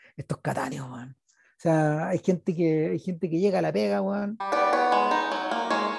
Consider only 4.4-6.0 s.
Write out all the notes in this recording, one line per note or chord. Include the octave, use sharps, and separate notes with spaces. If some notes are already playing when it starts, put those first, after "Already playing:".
Already playing: G3
B3 D5
B3 C#5
G#3
D#4
F#3
A#3
G#3 C#5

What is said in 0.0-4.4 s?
estos catáneos, O sea, hay gente que, hay gente que llega a la pega,